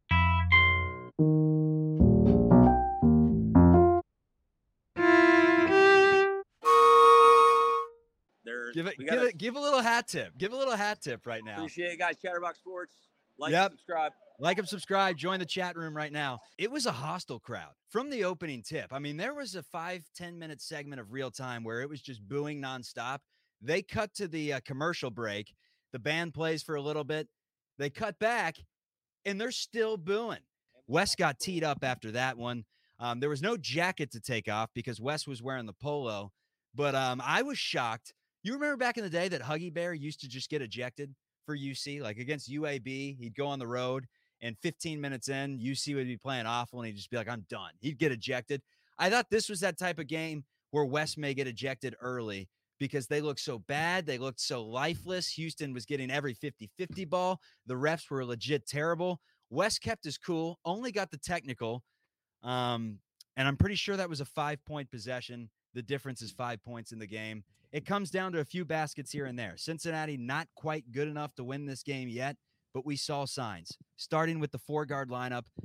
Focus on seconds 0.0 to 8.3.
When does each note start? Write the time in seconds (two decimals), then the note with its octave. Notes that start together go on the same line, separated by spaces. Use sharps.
0.11 F2 E4
0.52 B1 C6
1.19 D#3
2.00 D#1
2.26 A#1
2.51 B1
2.66 G5
3.02 D#2
3.29 A1
3.55 F2
3.74 F4
4.99 E4 F4
5.69 G4
6.65 A#4 C#6 D#6